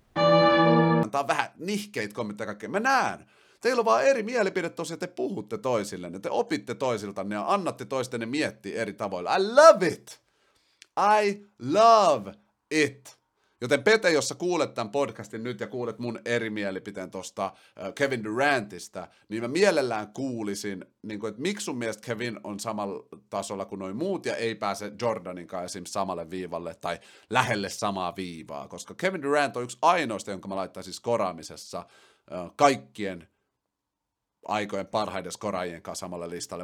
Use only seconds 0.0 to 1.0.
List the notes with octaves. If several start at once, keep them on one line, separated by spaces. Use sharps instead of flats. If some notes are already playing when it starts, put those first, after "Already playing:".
E3 D5
E3
A#3